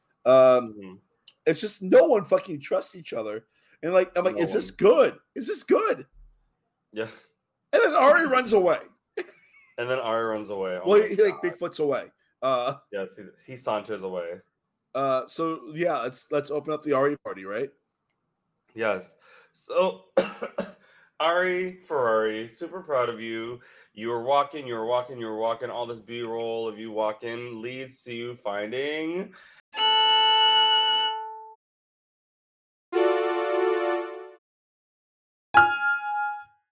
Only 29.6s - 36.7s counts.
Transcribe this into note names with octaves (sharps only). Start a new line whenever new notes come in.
A4 F#6
F4 F#4 A4 D5
G#5 F6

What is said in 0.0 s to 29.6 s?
Um, mm-hmm. It's just no one fucking trusts each other, and like I'm like, no "Is one. this good? Is this good?" Yeah. And then Ari runs away. And then Ari runs away. Oh well, he, like Bigfoot's away. Uh, yes, he, he saunters away. Uh, so yeah, let's let's open up the Ari party, right? Yes. So Ari Ferrari, super proud of you. You were walking, you were walking, you were walking. All this B roll of you walking leads to you finding